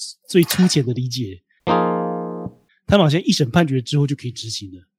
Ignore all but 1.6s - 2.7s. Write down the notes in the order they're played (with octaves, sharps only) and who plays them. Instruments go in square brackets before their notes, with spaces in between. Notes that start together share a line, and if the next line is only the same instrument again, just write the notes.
[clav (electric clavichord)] F3 A#3 D#4 F4 G#4